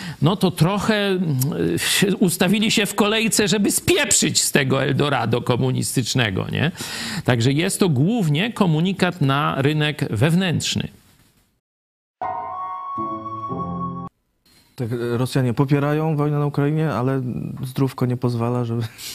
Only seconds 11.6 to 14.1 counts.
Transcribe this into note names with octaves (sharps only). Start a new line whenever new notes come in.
F#5 A#5 C6
C#6
A2
F2 C3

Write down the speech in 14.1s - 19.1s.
Tak, Rosjanie popierają wojnę na Ukrainie, ale zdrówko nie pozwala, żeby,